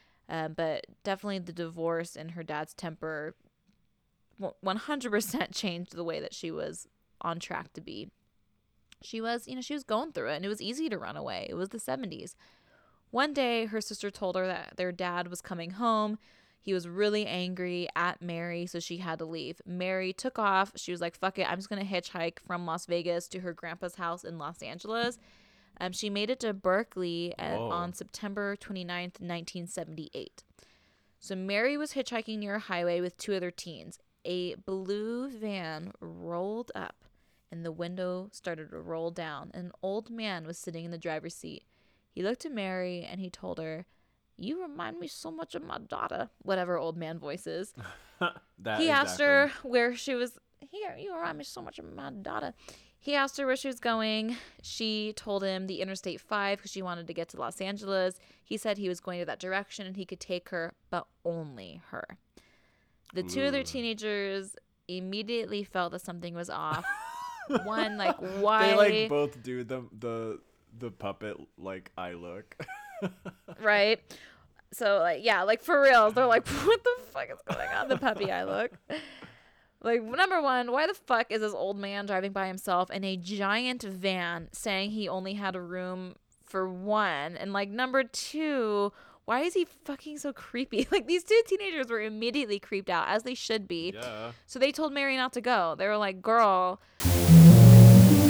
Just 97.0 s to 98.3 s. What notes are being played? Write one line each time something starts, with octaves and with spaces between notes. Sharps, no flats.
F2
E3
A#2 F#3
G2
D4